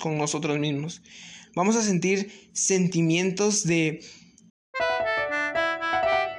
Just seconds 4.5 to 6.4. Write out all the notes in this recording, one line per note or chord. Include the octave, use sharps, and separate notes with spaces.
C5
B4 E5
F#5
E5
A4
D5
D4
E4 E5
E4
F#5
G4 E5
F#5